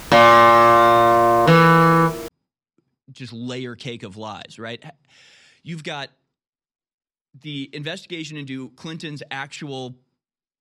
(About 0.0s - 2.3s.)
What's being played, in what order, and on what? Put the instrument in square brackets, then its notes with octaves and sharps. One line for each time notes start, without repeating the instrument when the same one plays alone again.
[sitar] A#2
E3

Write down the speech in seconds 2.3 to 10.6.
Just layer cake of lies, right? You've got the investigation into Clinton's actual